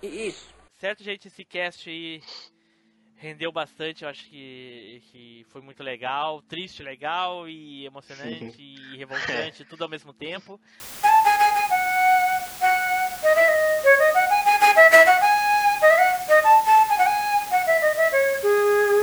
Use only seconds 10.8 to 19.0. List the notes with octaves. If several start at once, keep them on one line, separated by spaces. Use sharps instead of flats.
G#5
A5
G#5
G#5
G#5
F#5
F#5
D#5
E5
D#5
C#5
D#5
F#5
G#5
G#5
G#5
E5
E5
F#5
G#5
D#5
E5
F#5
D#5
A5
A5
G#5
F#5
G#5
F#5
E5
D#5
E5
C#5
G#4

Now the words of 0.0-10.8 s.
Isso. Certo, gente, esse cast aí rendeu bastante. Eu acho que, que foi muito legal. Triste, legal e emocionante e revoltante, tudo ao mesmo tempo.